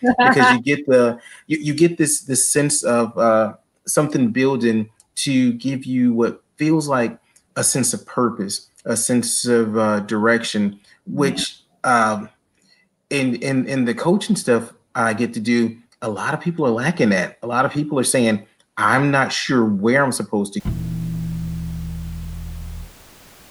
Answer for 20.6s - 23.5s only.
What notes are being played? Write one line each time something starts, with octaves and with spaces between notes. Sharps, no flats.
D#1 E3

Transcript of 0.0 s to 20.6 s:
Because you get the you, you get this this sense of uh something building to give you what feels like a sense of purpose a sense of uh direction which um in in in the coaching stuff i get to do a lot of people are lacking that a lot of people are saying i'm not sure where i'm supposed to